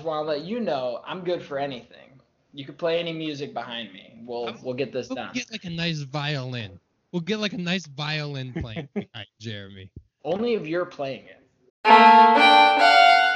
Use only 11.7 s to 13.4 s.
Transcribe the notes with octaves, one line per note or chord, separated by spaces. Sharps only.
A3 A#3
D4 G5
F5 F#5